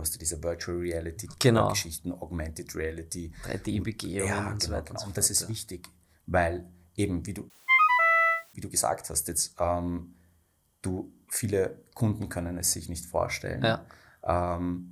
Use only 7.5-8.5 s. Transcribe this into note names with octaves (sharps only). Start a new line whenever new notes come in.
C6
D#6
B5
E5